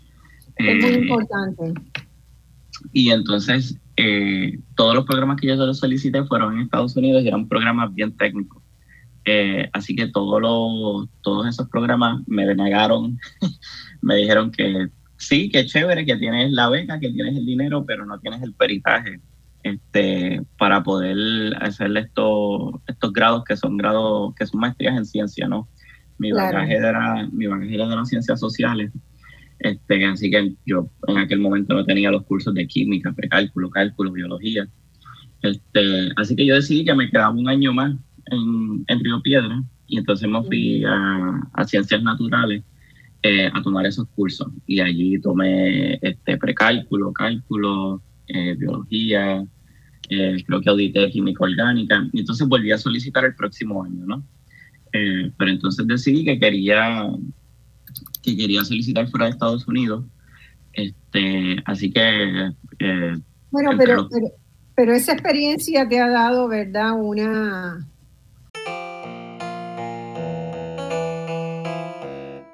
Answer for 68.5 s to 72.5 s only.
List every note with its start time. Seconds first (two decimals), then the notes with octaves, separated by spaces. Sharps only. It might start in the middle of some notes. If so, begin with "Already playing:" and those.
68.55 A4
68.66 F3 G4
69.03 A#1
69.40 A#1 F4
69.78 A#2
70.16 E2
70.53 E2
70.78 C#4
70.90 E3 D4
71.28 E3
71.65 F3 E4
72.02 C#2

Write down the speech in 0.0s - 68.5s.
Es eh, muy importante. Y entonces, eh, todos los programas que yo solicité fueron en Estados Unidos y eran programas bien técnicos. Eh, así que todos, los, todos esos programas me denegaron, me dijeron que sí, que chévere, que tienes la beca, que tienes el dinero, pero no tienes el peritaje este, para poder hacer estos, estos grados que son grados, que son maestrías en ciencia, ¿no? Mi claro. bagaje era, mi bagaje era de las ciencias sociales. Este, así que yo en aquel momento no tenía los cursos de química, precálculo, cálculo, biología. Este, así que yo decidí que me quedaba un año más en, en Río Piedra y entonces me fui a, a ciencias naturales eh, a tomar esos cursos y allí tomé este precálculo, cálculo, eh, biología, eh, creo que audité química orgánica, y entonces volví a solicitar el próximo año, ¿no? Eh, pero entonces decidí que quería, que quería solicitar fuera de Estados Unidos. Este, así que... Bueno, pero, pero, esa experiencia te ha dado, ¿verdad? Una,